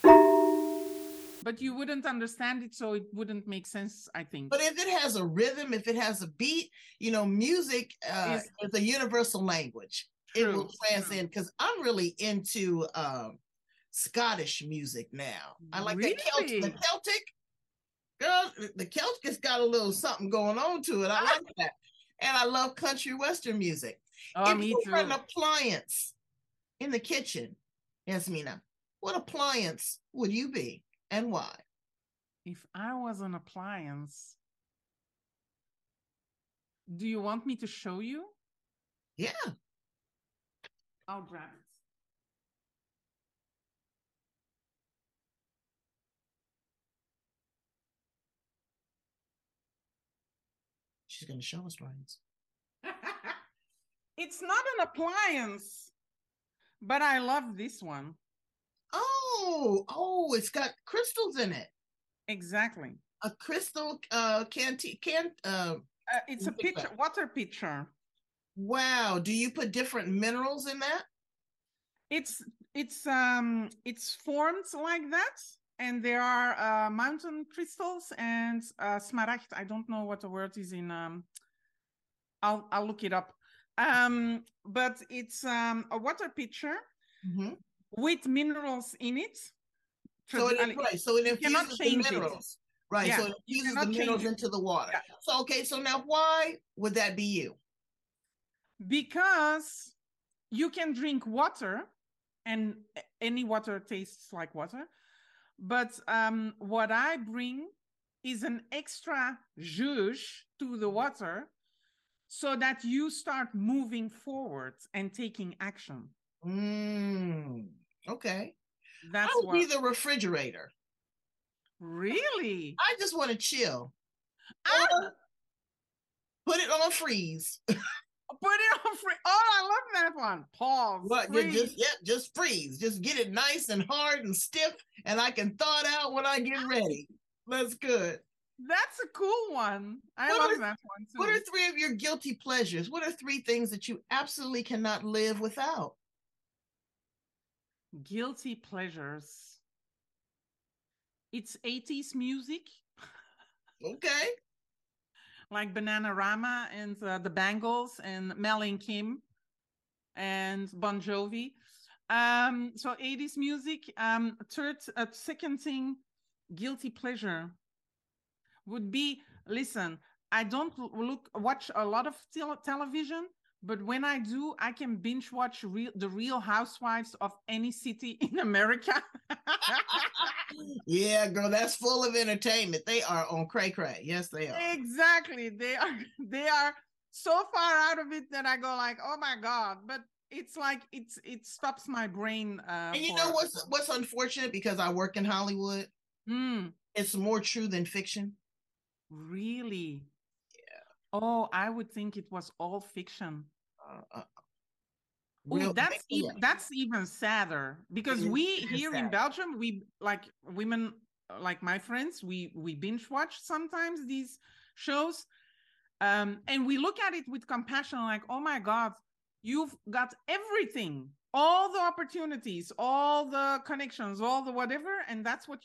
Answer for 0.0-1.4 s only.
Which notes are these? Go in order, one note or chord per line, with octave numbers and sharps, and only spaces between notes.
D#4 F#4 G4 E5 A#5